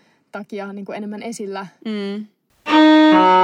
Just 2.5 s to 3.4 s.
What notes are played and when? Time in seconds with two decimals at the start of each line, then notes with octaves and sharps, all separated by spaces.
2.67 D#4
3.12 F#3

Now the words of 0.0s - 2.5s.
takia niin kuin enemmän esillä. Mm.